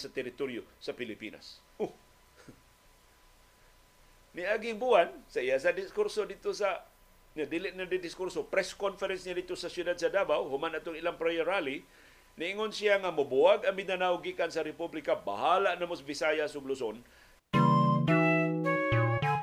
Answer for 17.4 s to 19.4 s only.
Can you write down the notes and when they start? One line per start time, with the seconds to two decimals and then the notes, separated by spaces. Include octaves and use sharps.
17.54 C#3 E3 G3 A#3 C6
18.08 E3 D#4 F#4 E5
18.64 C#5
18.92 A#2
19.22 D3 G#5